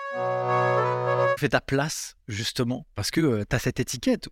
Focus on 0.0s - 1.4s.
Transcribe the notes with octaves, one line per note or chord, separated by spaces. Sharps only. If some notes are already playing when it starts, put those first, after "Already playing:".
Already playing: C#5
B2 F#3 B3
C#5
A4
B4
C#5
C#5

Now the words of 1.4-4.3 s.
fais ta place, justement? Parce que tu as cette étiquette